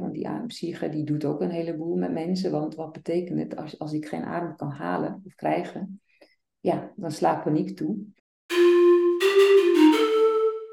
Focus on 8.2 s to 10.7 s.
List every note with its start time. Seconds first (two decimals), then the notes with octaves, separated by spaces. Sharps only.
8.50 F4
9.21 G4
9.39 G4
9.57 F4
9.74 D#4
9.92 A4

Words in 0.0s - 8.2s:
Want die adempsyche die doet ook een heleboel met mensen. Want wat betekent het als, als ik geen adem kan halen of krijgen? Ja, dan slaat paniek toe.